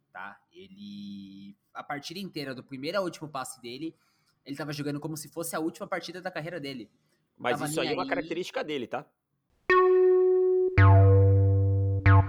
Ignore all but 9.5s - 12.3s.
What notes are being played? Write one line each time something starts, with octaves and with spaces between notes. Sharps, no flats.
F#4
G2
G2